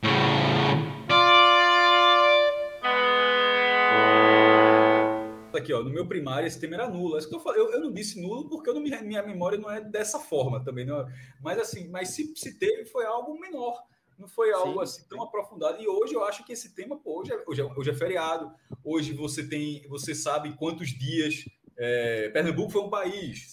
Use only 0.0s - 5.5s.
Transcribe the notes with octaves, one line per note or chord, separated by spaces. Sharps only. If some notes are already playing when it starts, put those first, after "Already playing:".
A2 C#3
F4 D5
G#3 B3
A2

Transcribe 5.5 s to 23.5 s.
aqui, ó, no meu primário esse tema era nulo. É eu, eu, eu, não disse nulo porque eu não, minha memória não é dessa forma também. Não, é, mas assim, mas se, se teve, foi algo menor. Não foi algo sim, assim tão sim. aprofundado. E hoje eu acho que esse tema, pô, hoje é, hoje é, hoje é feriado. Hoje você tem, você sabe quantos dias é, Pernambuco foi um país,